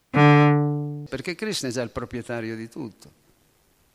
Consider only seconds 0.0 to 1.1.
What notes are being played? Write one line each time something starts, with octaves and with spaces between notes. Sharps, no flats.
D3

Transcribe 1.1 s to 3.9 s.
perché Cristo è già il proprietario di tutto.